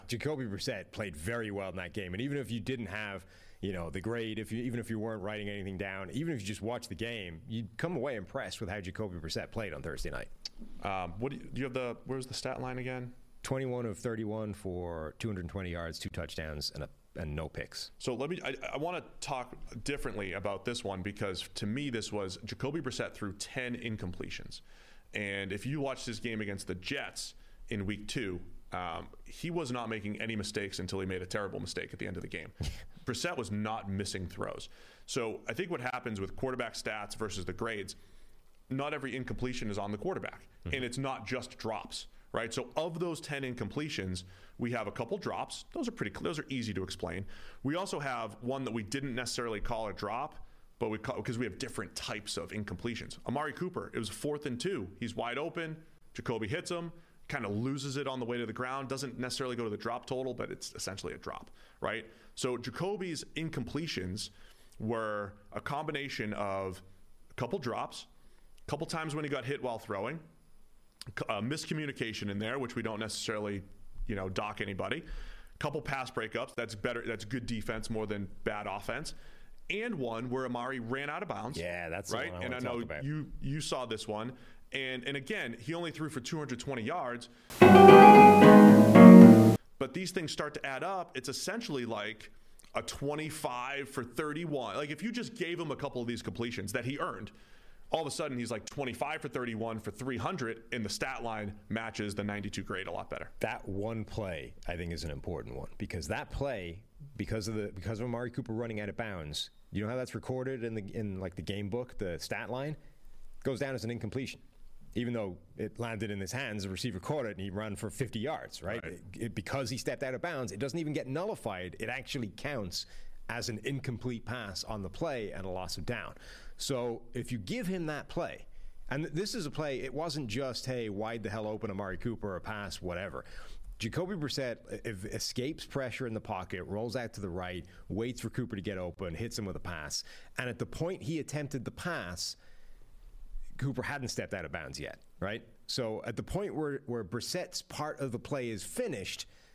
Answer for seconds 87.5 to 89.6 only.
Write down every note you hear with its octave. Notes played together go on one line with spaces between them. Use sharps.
G2 F#4
G4
D#3 G#3 B3 D#4 G4
G#4
G2 G#4
D#3 G#3 B3 D#4
A2
F#3 A#3 D#4
A2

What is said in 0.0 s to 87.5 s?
Jacoby Brissett played very well in that game, and even if you didn't have, you know, the grade, if you even if you weren't writing anything down, even if you just watched the game, you'd come away impressed with how Jacoby Brissett played on Thursday night. Um, what do you, do you have the? Where's the stat line again? 21 of 31 for 220 yards, two touchdowns, and a, and no picks. So let me. I, I want to talk differently about this one because to me this was Jacoby Brissett threw ten incompletions, and if you watched his game against the Jets in Week Two, um, he was not making any mistakes until he made a terrible mistake at the end of the game. Brissett was not missing throws. So I think what happens with quarterback stats versus the grades, not every incompletion is on the quarterback, and it's not just drops right? So of those 10 incompletions, we have a couple drops. Those are pretty those are easy to explain. We also have one that we didn't necessarily call a drop, but we because we have different types of incompletions. Amari Cooper, it was fourth and 2. He's wide open. Jacoby hits him, kind of loses it on the way to the ground, doesn't necessarily go to the drop total, but it's essentially a drop, right? So Jacoby's incompletions were a combination of a couple drops, a couple times when he got hit while throwing, uh, miscommunication in there, which we don't necessarily, you know, dock anybody. A couple pass breakups. That's better. That's good defense more than bad offense. And one where Amari ran out of bounds. Yeah, that's right. I and I know you you saw this one. And and again, he only threw for 220 yards,